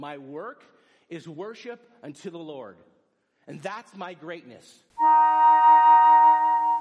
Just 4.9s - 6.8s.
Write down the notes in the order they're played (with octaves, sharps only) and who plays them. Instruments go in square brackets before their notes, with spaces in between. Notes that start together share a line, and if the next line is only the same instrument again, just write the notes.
[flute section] D#4 F#5 A#5